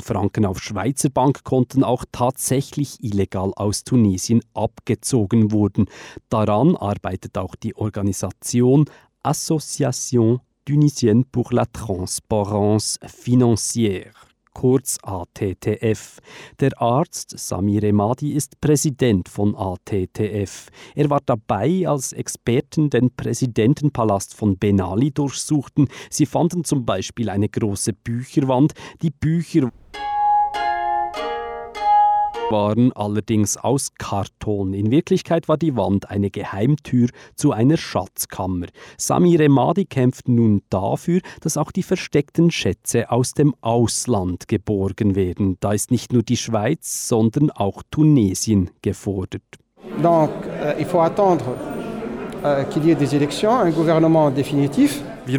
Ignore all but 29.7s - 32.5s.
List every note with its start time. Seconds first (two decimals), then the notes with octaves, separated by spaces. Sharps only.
29.94 G#4 C#5 G#5
30.54 F4 G#4 F5 G#5
31.14 A#3 F4 G#4 D#5
31.75 G#4 D#5 G#5
32.34 A#3 F4 A#4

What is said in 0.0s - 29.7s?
Franken auf Schweizer Bankkonten auch tatsächlich illegal aus Tunesien abgezogen wurden. Daran arbeitet auch die Organisation Association Tunisienne pour la Transparence Financière kurz ATTF. Der Arzt Samir Emadi ist Präsident von ATTF. Er war dabei, als Experten den Präsidentenpalast von Benali durchsuchten. Sie fanden zum Beispiel eine große Bücherwand. Die Bücher